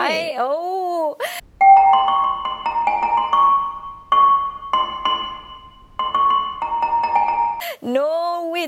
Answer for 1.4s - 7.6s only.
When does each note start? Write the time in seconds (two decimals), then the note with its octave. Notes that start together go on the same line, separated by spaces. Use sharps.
1.61 G5
1.77 A#5
1.93 C6
2.08 C#6
2.24 C6
2.45 C6
2.66 A#5
2.87 G#5
3.03 A#5
3.17 C6
3.33 C#6
4.12 C#6
4.73 C6
5.05 C6
5.99 C6
6.15 C#6
6.30 C6
6.62 A#5
6.82 A#5
7.03 A#5
7.16 G#5
7.28 A#5